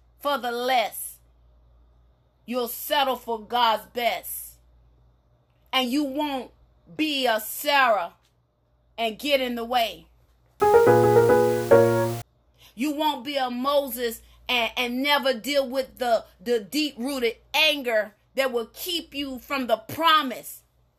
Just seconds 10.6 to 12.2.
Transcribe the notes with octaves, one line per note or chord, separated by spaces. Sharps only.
G#4
A#4
A#2 G#4 B4
G#4
A#4
A#2 G#4 B4
A#2 A#4 C#5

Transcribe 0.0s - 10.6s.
for the less. You'll settle for God's best. And you won't be a Sarah and get in the way.